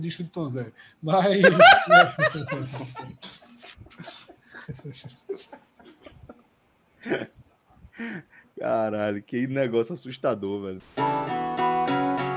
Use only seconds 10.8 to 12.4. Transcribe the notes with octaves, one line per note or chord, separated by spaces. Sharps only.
C#3 E3 G3 D4 A4
E3 B3 F#4
E3 B3 F#4
C#3 F#3 C#4 F#4 B4
C#3 F#3 C#4 F#4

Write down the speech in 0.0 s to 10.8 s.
disco de Tom Zé. Mas. Caralho, que negócio assustador, velho.